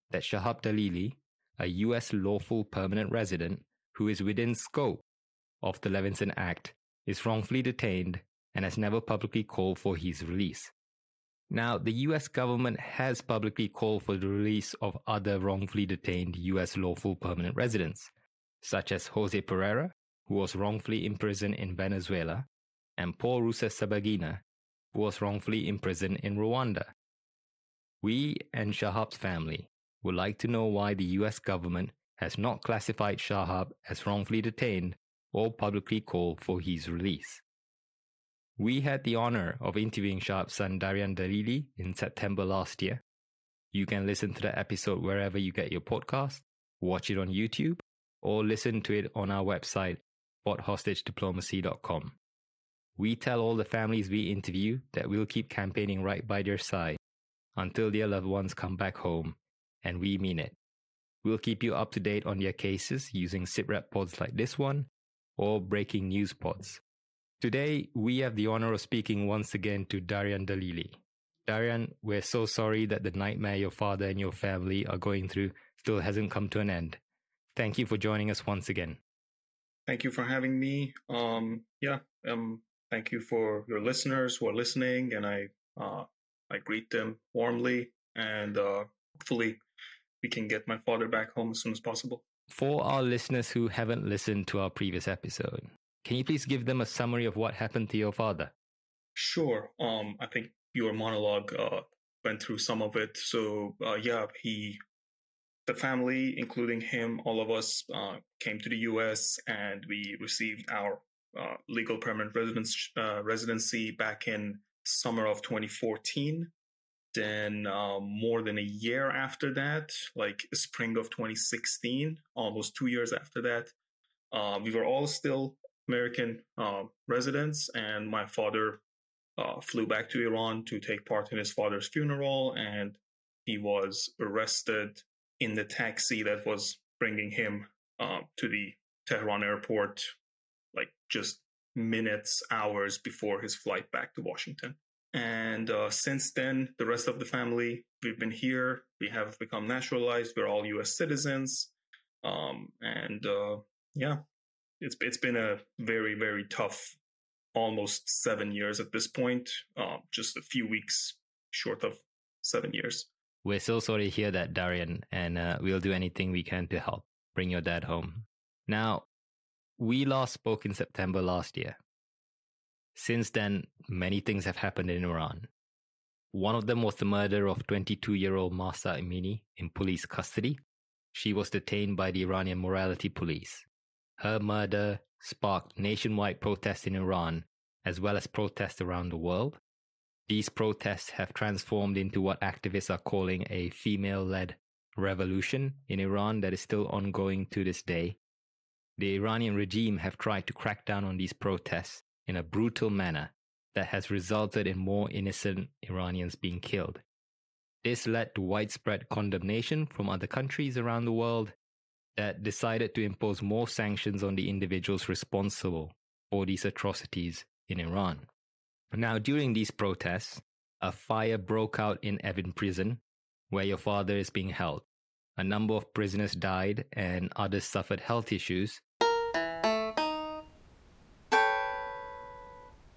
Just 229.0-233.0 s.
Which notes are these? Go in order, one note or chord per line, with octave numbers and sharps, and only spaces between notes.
A#4
E3
A3
D#4
A4 B4 C#5 G5